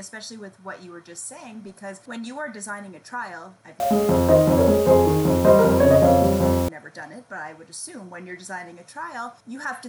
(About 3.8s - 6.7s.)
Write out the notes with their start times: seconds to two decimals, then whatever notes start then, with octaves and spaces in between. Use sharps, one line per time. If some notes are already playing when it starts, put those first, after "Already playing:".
Already playing: C#5 F5
3.91 G#3
4.09 F2
4.28 D#3 C5 D#5
4.47 F2
4.57 A#4 C#5
4.68 G#3
4.86 F2 G#4 C5
5.06 D#3
5.25 F2
5.45 G3 C5 D#5
5.59 A#4
5.64 F2
5.71 C5
5.80 C#3 C#5
5.91 D#5
6.02 F2 C#5 F5
6.22 G3
6.40 F2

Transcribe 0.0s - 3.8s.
especially with what you were just saying, because when you are designing a trial, I've